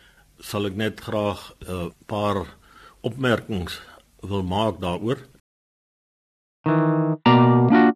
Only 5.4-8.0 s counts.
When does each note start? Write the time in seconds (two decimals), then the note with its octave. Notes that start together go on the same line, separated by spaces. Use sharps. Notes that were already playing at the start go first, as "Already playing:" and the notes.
6.66 D#3 E3
7.26 B2 A#3 D5 A#5
7.70 A#3 D4 F4 F#4